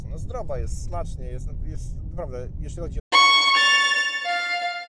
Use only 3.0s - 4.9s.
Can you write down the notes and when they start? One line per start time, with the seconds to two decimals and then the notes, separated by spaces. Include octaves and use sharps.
3.12 C#6
3.55 A6 F7
4.25 F5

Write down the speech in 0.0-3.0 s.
ona zdrowa, jest smacznie, jest, jest naprawdę, jeśli chodzi